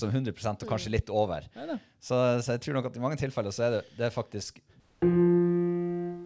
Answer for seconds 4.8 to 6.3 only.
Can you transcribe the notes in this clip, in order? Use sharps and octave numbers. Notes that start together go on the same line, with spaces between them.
F3